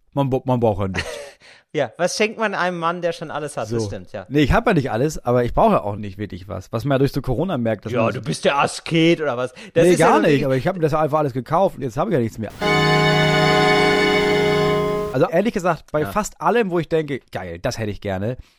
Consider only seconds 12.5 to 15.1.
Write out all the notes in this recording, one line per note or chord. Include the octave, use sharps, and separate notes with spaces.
F#2 D#3 G#3 F#5 A6